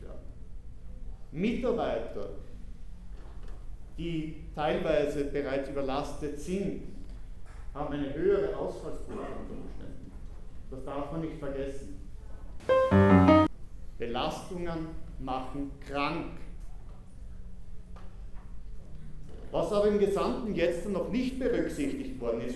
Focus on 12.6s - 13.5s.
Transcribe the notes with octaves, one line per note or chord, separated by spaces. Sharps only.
C5
G2
F#2
D#4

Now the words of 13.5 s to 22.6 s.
Belastungen machen krank. Was aber im Gesamten jetzt noch nicht berücksichtigt worden ist